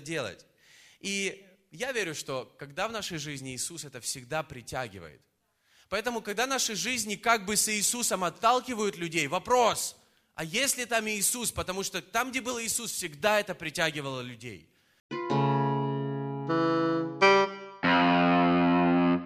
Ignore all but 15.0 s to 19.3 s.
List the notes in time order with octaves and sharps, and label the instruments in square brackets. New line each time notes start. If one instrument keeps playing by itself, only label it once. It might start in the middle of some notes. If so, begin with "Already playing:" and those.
[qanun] F4 B4
C#3 A3
[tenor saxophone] E3
G3
[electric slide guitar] F2